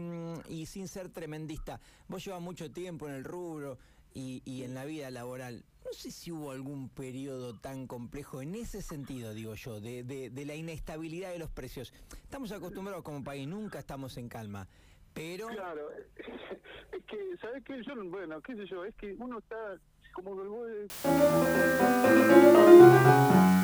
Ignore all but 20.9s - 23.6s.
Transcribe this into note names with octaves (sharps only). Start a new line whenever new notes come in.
E2 C#4
D4
E2
C4
G3 C4
G3 B3
A2 C4
C4
F3 C#4
D4
G#3 D#4
F4
C3 F#4
G4
C#3 F#4
F#2